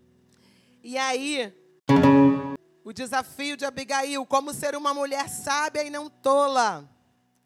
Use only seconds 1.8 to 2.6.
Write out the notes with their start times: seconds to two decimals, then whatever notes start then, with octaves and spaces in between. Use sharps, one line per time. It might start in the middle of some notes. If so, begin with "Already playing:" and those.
1.89 C#3
1.96 F2
2.03 C#3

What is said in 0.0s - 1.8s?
E aí,